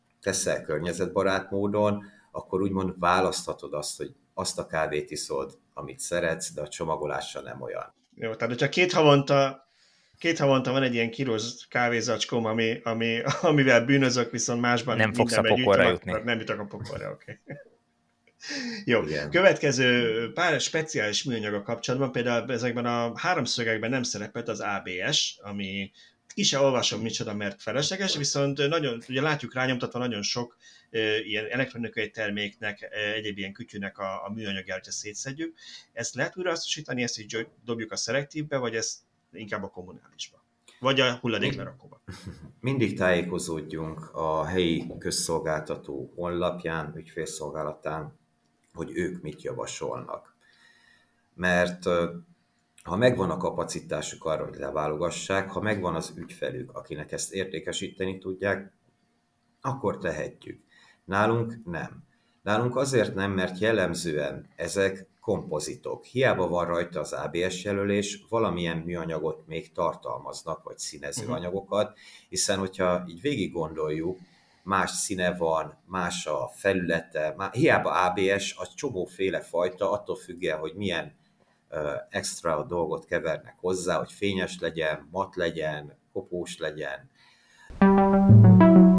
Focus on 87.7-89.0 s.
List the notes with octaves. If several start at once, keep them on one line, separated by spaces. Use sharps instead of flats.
G3
G3
G3
A2
F#3
E4
F#3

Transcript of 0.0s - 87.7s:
teszel környezetbarát módon, akkor úgymond választhatod azt, hogy azt a kávét iszod, amit szeretsz, de a csomagolása nem olyan. Jó, tehát hogyha két havonta két havonta van egy ilyen kilós kávézacskóm, ami, ami, amivel bűnözök, viszont másban nem fogsz a pokolra jutni. Nem jutok a pokolra, oké. Okay. Jó, Igen. következő pár speciális műanyaga kapcsolatban, például ezekben a háromszögekben nem szerepelt az ABS, ami ki se olvasom micsoda, mert felesleges, viszont nagyon, ugye látjuk rányomtatva nagyon sok ilyen elektronikai terméknek, egyéb ilyen kütyűnek a, a műanyagját, hogyha szétszedjük. Ezt lehet újra hasznosítani, ezt így dobjuk a szelektívbe, vagy ezt inkább a kommunálisba? Vagy a hulladéklerakóba? Mindig tájékozódjunk a helyi közszolgáltató honlapján, ügyfélszolgálatán, hogy ők mit javasolnak. Mert ha megvan a kapacitásuk arra, hogy leválogassák, ha megvan az ügyfelük, akinek ezt értékesíteni tudják, akkor tehetjük. Nálunk nem. Nálunk azért nem, mert jellemzően ezek kompozitok. Hiába van rajta az ABS jelölés, valamilyen műanyagot még tartalmaznak, vagy színező anyagokat, hiszen hogyha így végig gondoljuk, más színe van, más a felülete, má, hiába ABS, az csomóféle fajta, attól függően, hogy milyen extra dolgot kevernek hozzá, hogy fényes legyen, mat legyen, kopós legyen,